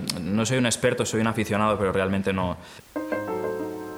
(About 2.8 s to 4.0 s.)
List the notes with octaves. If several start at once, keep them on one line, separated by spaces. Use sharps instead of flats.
D#4 C5
G#2 C5
F#3 A4
A3 C5
D#4